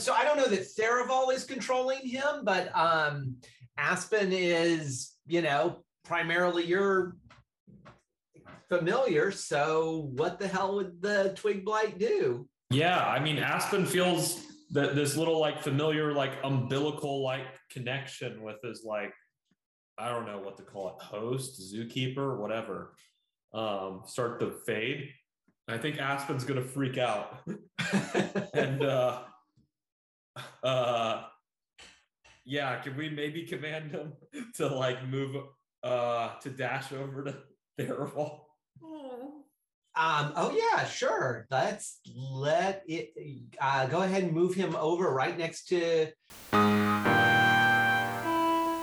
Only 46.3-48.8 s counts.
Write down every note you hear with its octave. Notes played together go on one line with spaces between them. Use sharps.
G#2 G#3 D#6
G2 A#2 D#3 G5
E4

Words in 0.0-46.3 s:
So I don't know that Tharivol is controlling him, but um, Aspen is, you know, primarily your familiar. So what the hell would the twig blight do? Yeah, I mean, Aspen feels that this little like familiar, like umbilical like connection with his like, I don't know what to call it, host, zookeeper, whatever. Um, start to fade. I think Aspen's gonna freak out. and uh uh yeah, can we maybe command him to like move uh to dash over to Tharivol? Um, oh yeah, sure. Let's let it uh, go ahead and move him over right next to